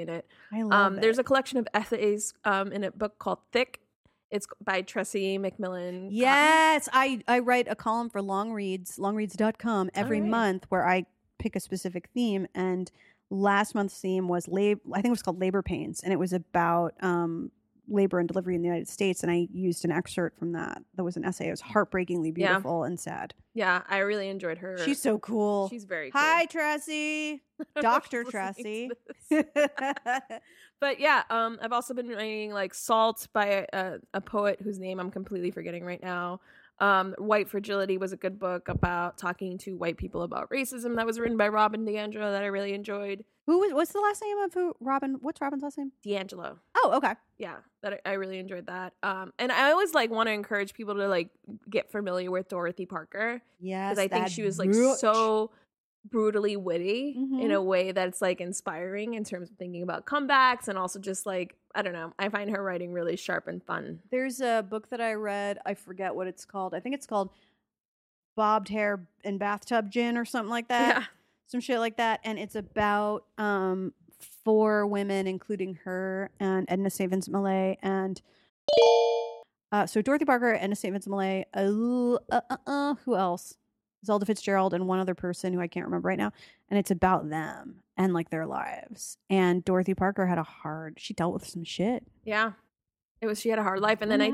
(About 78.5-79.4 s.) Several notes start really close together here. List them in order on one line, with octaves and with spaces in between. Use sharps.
D5 E5 A#4 A5 F5